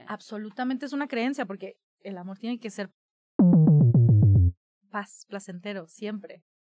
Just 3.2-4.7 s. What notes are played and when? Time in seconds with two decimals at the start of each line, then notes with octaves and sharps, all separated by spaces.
3.39 F3
3.53 D#3
3.67 D3
3.81 A#2
3.94 A#2
4.09 G#2
4.23 G2
4.35 F2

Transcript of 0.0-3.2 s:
Absolutamente es una creencia, porque el amor tiene que ser